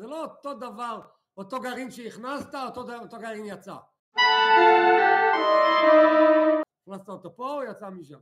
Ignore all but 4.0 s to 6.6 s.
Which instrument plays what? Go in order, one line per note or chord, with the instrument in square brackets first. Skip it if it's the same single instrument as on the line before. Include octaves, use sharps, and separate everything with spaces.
[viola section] A4 F#5 A5 [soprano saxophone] B5
[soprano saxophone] F4
G4
[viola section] E4 D5 D#5 [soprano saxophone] C6
[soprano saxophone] D#4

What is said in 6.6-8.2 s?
הכנסת אותו פה, הוא יצא משם.